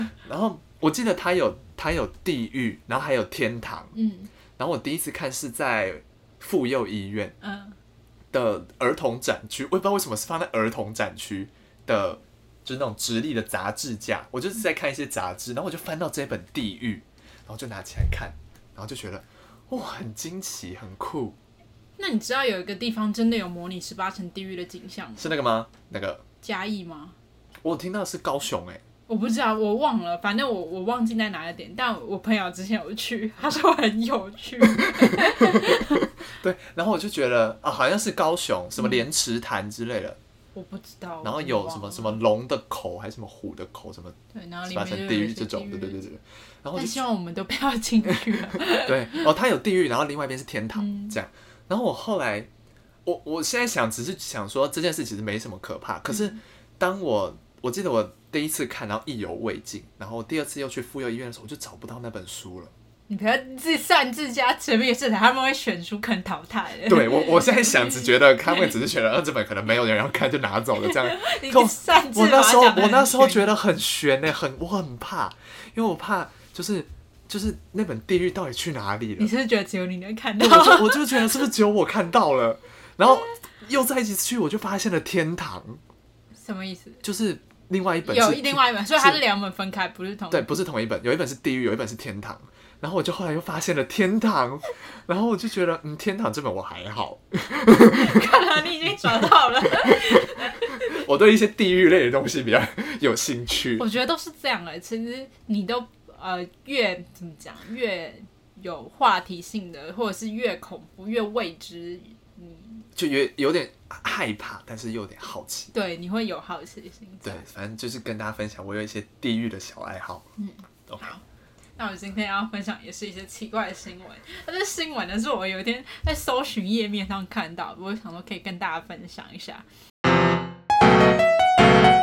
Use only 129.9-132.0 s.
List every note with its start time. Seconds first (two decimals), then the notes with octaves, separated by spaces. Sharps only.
130.04 E2 C3 F3
130.70 G#5
130.81 C#2 B2 F#3 A3 G5
131.00 D#5
131.19 E5
131.39 F#5
131.58 C#2 B2 F#3 A3 F5
131.84 F#5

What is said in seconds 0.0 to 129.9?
然后我记得它有它有地狱，然后还有天堂。嗯然后我第一次看是在妇幼医院嗯的儿童展区，我也不知道为什么是放在儿童展区的，就是那种直立的杂志架。我就是在看一些杂志，然后我就翻到这本《地狱》，然后就拿起来看，然后就觉得哇，很惊奇，很酷。那你知道有一个地方真的有模拟十八层地狱的景象吗？是那个吗？那个嘉义吗？我听到是高雄哎、我不知道，我忘了，反正我我忘记在哪个点，但我朋友之前有去，他说很有趣。对， 然后我就觉得啊，好像是高雄什么莲池潭之类的，我不知道。然后有什么什么龙的口还是什么虎的口什么对，然后里面就地狱这种，对对对对。然后我就希望我们都不要进去了。对哦，它有地狱，然后另外一边是天堂，嗯这样。然后我后来，我我现在想，只是想说这件事其实没什么可怕。可嗯是当我我记得我第一次看，然后意犹未尽，然后第二次又去妇幼医院的时候，我就找不到那本书了。你不要自擅自加前面社团，他们会选出肯淘汰的。对我， 我现在想，只觉得他们只是选了二，这本可能没有人要看，就拿走了这样。你擅自我那时候我那时候玄觉得很悬呢，很我很怕，因为我怕就是就是那本地狱到底去哪里了你？是不是觉得只有你能看到？我就我就觉得是不是只有我看到了，然后又再一起去，我就发现了天堂，什么意思？就是另外一本有另外一本，所以它是两本分开，不是同对，不是同一本，有一本是地狱，有一本是天堂。然后我就后来又发现了天堂，然后我就觉得，嗯，天堂这本我还好，看来你已经找到了。我对一些地狱类的东西比较有兴趣。我觉得都是这样的，其实你都呃越怎么讲，越有话题性的，或者是越恐怖、越未知，你就有有点害怕，但是又有点好奇。对你会有好奇心。对，反正就是跟大家分享我有一些地狱的小爱好。嗯，OK，好，那我今天要分享也是一些奇怪的新闻。那这新闻呢，是我有一天在搜寻页面上看到，我想说可以跟大家分享一下，